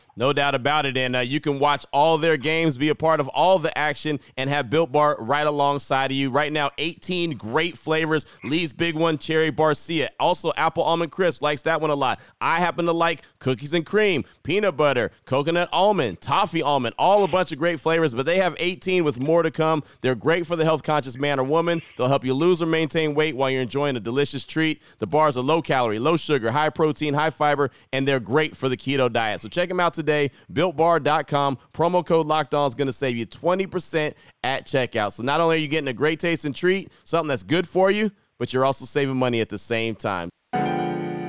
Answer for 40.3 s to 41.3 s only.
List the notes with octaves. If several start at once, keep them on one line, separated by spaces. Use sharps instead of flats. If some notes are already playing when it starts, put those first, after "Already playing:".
D3 F3 G#3 B3 F#5
G5
F#5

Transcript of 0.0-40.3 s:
No doubt about it. And uh, you can watch all their games, be a part of all the action, and have Built Bar right alongside of you. Right now, 18 great flavors. Lee's big one, Cherry Barcia. Also, Apple Almond Crisp likes that one a lot. I happen to like cookies and cream, peanut butter, coconut almond, toffee almond, all a bunch of great flavors, but they have 18 with more to come. They're great for the health conscious man or woman. They'll help you lose or maintain weight while you're enjoying a delicious treat. The bars are low calorie, low sugar, high protein, high and they're great for the keto diet. So check them out today, builtbar.com. Promo code locked on is going to save you 20% at checkout. So not only are you getting a great tasting treat, something that's good for you, but you're also saving money at the same time.